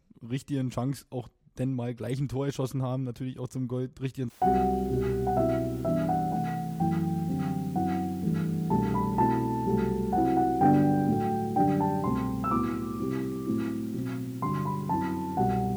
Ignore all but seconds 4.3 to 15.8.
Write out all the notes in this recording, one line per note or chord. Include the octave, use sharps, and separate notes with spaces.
C2 C3 F#3 F#5
C2 B2 G3
F#5
B2 F#3 C4 E4 E5
G2 E3 B3 D4 E5
F#5
C3 E3 A3 F#5
F#2 E3 A3 E4 G5
F#2 D3 G3 C4
F#2 F#3 C4 E4 F#5
G2 E3 A3
C2 B2 A3 D4 A5
B5
B2 A3 C4 E4 A5
C2 C3 F#3 A3
C3 F#3 C4 E4 F#5
F#5
G2 D3 F#3 B3 D4 G5
A2 F#3 A3
F#2 D3 G3 D4 G5
A5
C2 B2 A3 C4 C6
E6
A2 F#3 B3 E4 D6
C3 G3 C4 E4
A2 F#3 C4 E4
B2 F#3 C4
G2 D3 F#3 C6
B5
F#2 F#3 C4 E4 A5
C2 B2 F#3 F#5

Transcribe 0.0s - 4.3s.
richtigen Chance auch denn mal gleich ein Tor geschossen haben, natürlich auch zum Gold richtigen